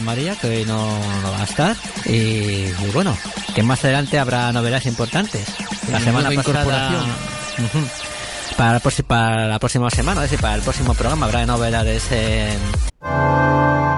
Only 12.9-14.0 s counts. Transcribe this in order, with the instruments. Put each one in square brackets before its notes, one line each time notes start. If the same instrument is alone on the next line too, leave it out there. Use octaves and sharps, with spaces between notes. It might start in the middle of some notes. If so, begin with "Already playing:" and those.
[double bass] E2 C#3 [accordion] E3 D4 C5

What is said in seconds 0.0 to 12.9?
María, que hoy no, no va a estar. Y, y bueno, que más adelante habrá novedades importantes. La semana pasada... Ujú. Para, la proxi- para la próxima semana, es decir, para el próximo programa habrá novedades en,